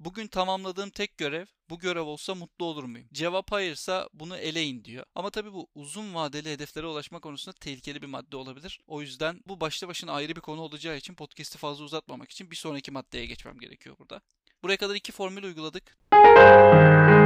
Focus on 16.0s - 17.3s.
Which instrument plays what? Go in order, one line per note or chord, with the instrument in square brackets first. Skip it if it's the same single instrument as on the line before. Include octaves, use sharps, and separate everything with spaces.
[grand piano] G#4
A#4
G2 G#4 C5
D#3
G#3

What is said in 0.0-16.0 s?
Bugün tamamladığım tek görev bu görev olsa mutlu olur muyum? Cevap hayırsa bunu eleyin diyor. Ama tabii bu uzun vadeli hedeflere ulaşma konusunda tehlikeli bir madde olabilir. O yüzden bu başta başına ayrı bir konu olacağı için podcast'i fazla uzatmamak için bir sonraki maddeye geçmem gerekiyor burada. Buraya kadar iki formül uyguladık.